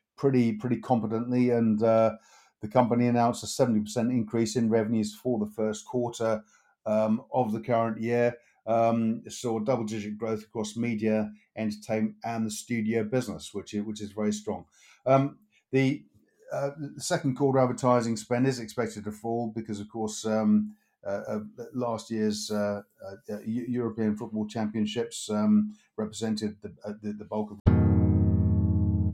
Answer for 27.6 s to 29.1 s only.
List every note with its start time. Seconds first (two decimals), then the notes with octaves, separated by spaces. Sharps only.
27.66 F2 G#2 B2 D#3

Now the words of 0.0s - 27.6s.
pretty pretty competently. And uh, the company announced a seventy percent increase in revenues for the first quarter um, of the current year. Um, saw double digit growth across media, entertainment, and the studio business, which is, which is very strong. Um, the, uh, second quarter advertising spend is expected to fall because, of course, um, uh, uh, last year's uh, uh, European Football Championships um, represented the, uh, the, the bulk of